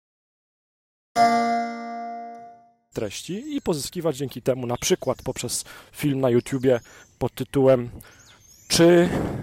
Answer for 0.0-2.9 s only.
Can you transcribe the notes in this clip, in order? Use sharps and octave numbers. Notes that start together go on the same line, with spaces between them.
A#3 D4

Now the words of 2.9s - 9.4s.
treści i pozyskiwać dzięki temu na przykład poprzez film na YouTubie pod tytułem czy